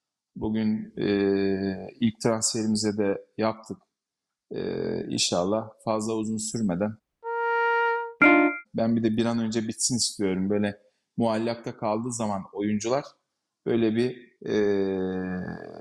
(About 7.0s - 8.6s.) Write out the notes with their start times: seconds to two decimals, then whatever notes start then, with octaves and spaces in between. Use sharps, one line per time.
7.25 A#4
8.22 D4 D#4 F4 F6 C7 D7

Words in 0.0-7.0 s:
Bugün e, ilk transferimize de yaptık. E, inşallah fazla uzun sürmeden.